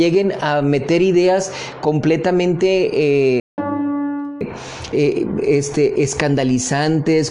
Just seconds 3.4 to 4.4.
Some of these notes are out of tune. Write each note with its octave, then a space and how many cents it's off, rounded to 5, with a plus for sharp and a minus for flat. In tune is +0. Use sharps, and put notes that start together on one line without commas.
D4 -45